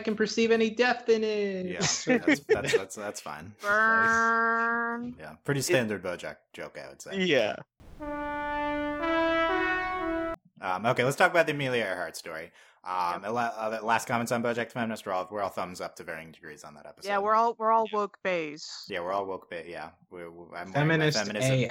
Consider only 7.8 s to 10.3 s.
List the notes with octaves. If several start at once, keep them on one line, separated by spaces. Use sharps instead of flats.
D4
E4
F#4
E4